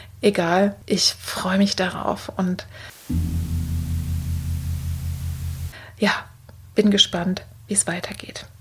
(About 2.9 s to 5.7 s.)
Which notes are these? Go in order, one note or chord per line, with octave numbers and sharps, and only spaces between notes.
F1 E2 B3 D4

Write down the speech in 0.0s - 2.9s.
Egal, ich freue mich darauf und